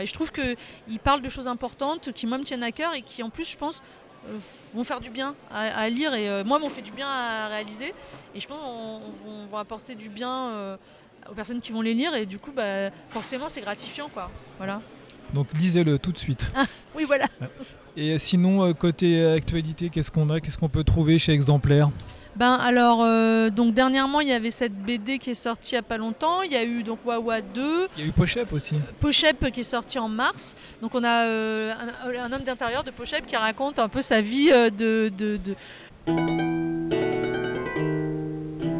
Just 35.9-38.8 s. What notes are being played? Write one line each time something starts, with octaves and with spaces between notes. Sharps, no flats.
E3 B3
F#5
F#5
G5
B2 A3 F#5
F#5
F#5
F#5
G5
F#5
C5
B4
D#3 A3 G4
C3 E3 G3 B3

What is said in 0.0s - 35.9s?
Et je trouve qu'il parle de choses importantes qui, moi, me tiennent à cœur et qui, en plus, je pense, vont faire du bien à, à lire. Et moi, m'ont fait du bien à réaliser. Et je pense qu'on vont apporter du bien aux personnes qui vont les lire. Et du coup, bah, forcément, c'est gratifiant. Quoi. Voilà. Donc lisez-le tout de suite. Oui, voilà. Et sinon, euh, côté euh, actualité, qu'est-ce qu'on a Qu'est-ce qu'on peut trouver chez Exemplaire Ben alors, euh, donc dernièrement, il y avait cette BD qui est sortie il n'y a pas longtemps. Il y a eu donc Wawa 2, Il y a eu Pochep aussi. Pochep qui est sorti en mars. Donc on a euh, un, un homme d'intérieur de Pochep qui raconte un peu sa vie de, de, de-